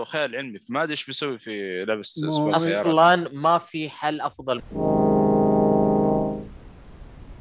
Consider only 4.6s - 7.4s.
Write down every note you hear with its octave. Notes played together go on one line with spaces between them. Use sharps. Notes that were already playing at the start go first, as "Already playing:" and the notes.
F#2 C3 D#3 G#3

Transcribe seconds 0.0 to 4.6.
خيال علمي فما أدري إيش بيسوي في سيارات أصلا ما في حل أفضل